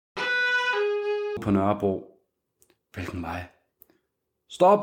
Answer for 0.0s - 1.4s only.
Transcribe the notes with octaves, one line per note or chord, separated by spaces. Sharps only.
B4
G#4
G#4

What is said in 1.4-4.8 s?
på Nørrebro. Hvilken vej? Stop